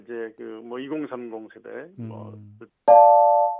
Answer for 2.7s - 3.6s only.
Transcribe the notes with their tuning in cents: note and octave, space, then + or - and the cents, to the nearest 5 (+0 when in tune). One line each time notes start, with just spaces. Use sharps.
D5 +0 F5 +0 A5 +0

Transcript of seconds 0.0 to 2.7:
이제 그뭐2030 세대 음. 뭐를